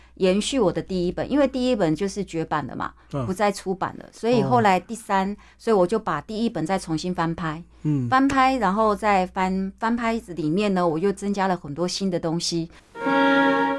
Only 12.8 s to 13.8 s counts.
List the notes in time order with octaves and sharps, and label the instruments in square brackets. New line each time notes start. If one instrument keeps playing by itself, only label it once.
[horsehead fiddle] C#4 A#4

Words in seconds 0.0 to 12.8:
延续我的第一本，因为第一本就是绝版的嘛，嗯不再出版了，所以后来第三，所以我就把第一本再重新翻拍，嗯翻拍，然后再翻翻拍子里面呢，我又增加了很多新的东西。